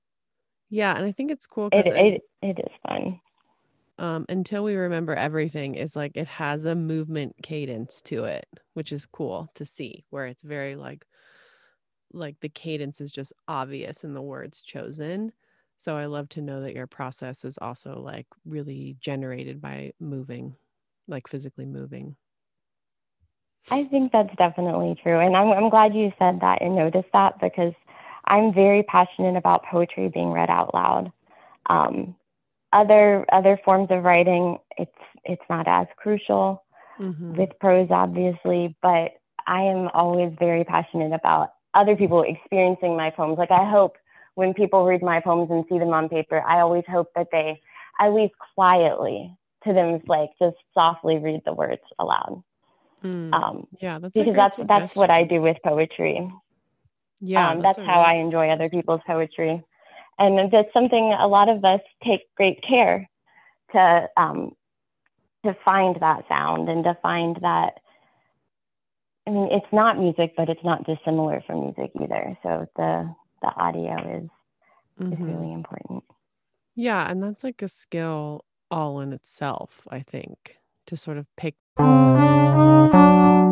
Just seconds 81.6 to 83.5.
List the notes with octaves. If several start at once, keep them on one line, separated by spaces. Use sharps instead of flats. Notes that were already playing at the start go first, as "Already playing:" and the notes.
D3 C4
C#3
C3
C#3 D4
D#4
F#3 D4